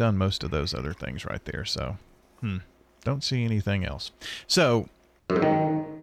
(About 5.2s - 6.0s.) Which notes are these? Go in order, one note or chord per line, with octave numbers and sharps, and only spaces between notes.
F#2
G#2
D#3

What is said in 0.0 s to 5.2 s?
done most of those other things right there. So, hmm, don't see anything else. So,